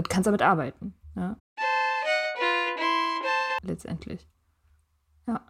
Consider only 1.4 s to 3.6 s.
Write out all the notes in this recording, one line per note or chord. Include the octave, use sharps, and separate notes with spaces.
C5 A5
D#5 F#5
F4 B4
E4 C6
C5 A5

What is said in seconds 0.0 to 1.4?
kannst damit arbeiten, ja,